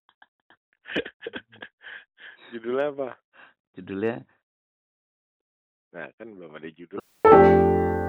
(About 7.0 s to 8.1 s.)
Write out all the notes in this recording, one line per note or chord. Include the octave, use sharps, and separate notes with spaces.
A4
F2 F3 A3 D4 G4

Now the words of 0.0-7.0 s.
Judulnya apa? Judulnya Nah, kan belum ada judul,